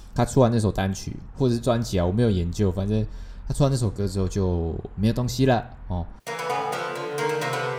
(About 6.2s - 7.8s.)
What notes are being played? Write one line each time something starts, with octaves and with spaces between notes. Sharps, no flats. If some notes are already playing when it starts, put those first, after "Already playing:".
E3 A#3
A3 B3
A2 B3 C#4
F3 A3 B3
D3
D#3 A#3
A3
C3 A#3
A3 B3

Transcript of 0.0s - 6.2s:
他出完那首单曲或者是专辑啊，我没有研究，反正他出完那首歌之后就没有东西了哦，